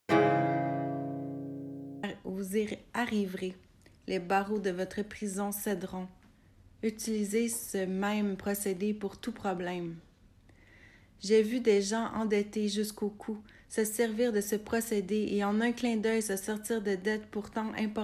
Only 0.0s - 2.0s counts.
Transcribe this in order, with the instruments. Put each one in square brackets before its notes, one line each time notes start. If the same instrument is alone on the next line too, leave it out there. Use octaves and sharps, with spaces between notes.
[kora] G#2 C#3 E3 C5